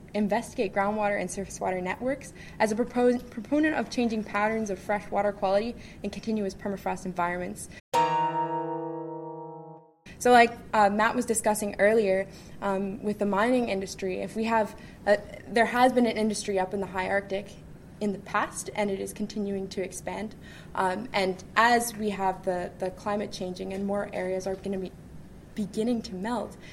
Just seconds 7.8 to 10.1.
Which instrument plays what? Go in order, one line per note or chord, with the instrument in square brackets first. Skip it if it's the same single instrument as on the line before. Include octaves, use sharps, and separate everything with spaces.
[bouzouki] D#3 E3 A#5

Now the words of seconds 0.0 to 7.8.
Investigate groundwater and surface water networks as a proponent of changing patterns of fresh water quality in continuous permafrost environments.